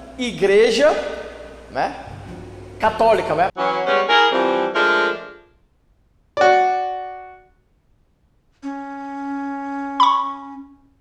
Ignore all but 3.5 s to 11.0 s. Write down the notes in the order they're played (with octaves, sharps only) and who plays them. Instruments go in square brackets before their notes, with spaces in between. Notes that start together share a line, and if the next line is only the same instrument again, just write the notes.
[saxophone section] E3 F#3 C#4
G3 G#3 B3 C#4
E4 G#4 A#4
E3 F3 G3 C4
F3 G#3 A3 D4 A4 A#4
[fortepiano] F#4 D5
[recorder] C#4
[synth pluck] B5 C#6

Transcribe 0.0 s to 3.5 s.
igreja, né? Católica, né?